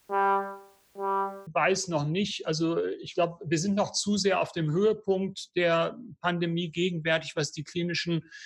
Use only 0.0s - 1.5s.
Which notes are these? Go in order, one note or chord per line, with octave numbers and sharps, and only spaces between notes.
G3
G3